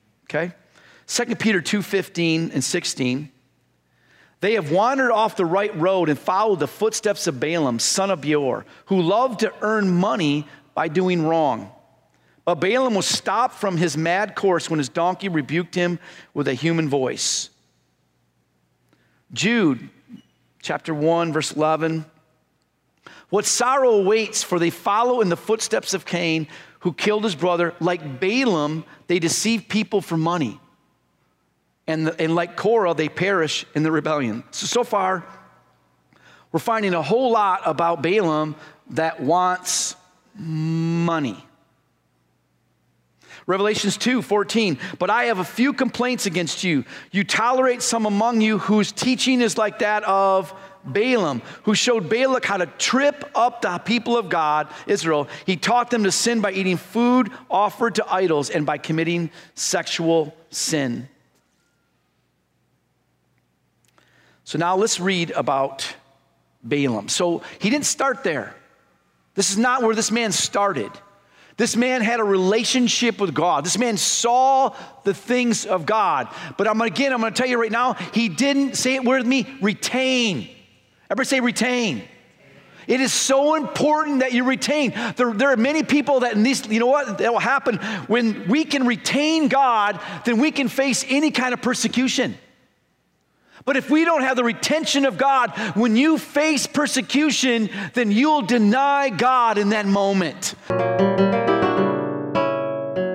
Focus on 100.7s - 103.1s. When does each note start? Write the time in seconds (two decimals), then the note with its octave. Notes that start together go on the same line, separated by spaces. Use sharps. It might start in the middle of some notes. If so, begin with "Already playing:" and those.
Already playing: A#2 F#3 C#4
100.79 A#3
100.99 G3
101.18 G3
101.32 A#3
101.47 E4 G4
101.62 D4 F#4
101.77 C#3 G3
102.35 C#4 E4
102.96 F#3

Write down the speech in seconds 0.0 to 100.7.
Okay? 2 Peter 2:15 and 16. They have wandered off the right road and followed the footsteps of Balaam, son of Beor, who loved to earn money by doing wrong. But Balaam was stopped from his mad course when his donkey rebuked him with a human voice. Jude, chapter 1, verse 11. What sorrow awaits, for they follow in the footsteps of Cain, who killed his brother. Like Balaam, they deceive people for money. And, the, and like Korah, they perish in the rebellion. So, so far, we're finding a whole lot about Balaam that wants money. Revelations 2 14. But I have a few complaints against you. You tolerate some among you whose teaching is like that of Balaam, who showed Balak how to trip up the people of God, Israel. He taught them to sin by eating food offered to idols and by committing sexual sin. So now let's read about Balaam. So he didn't start there. This is not where this man started. This man had a relationship with God. This man saw the things of God. But I'm again, I'm going to tell you right now, he didn't say it with me, retain. Everybody say retain. It is so important that you retain. There, there, are many people that in these, you know what, that will happen when we can retain God, then we can face any kind of persecution. But if we don't have the retention of God, when you face persecution, then you'll deny God in that moment.